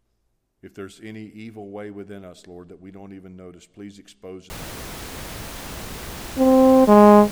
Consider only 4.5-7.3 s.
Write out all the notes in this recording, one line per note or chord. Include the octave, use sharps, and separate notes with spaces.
C4
G#3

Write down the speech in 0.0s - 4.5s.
If there's any evil way within us, Lord, that we don't even notice, please expose